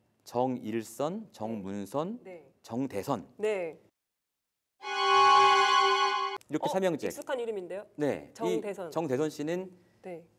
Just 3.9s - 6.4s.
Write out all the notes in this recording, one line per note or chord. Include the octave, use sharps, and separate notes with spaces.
G4 G#5 C6 C#6 F#6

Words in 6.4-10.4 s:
이렇게 어, 삼형제. 익숙한 이름인데요. 네, 이 정대선. 정대선 씨는 네.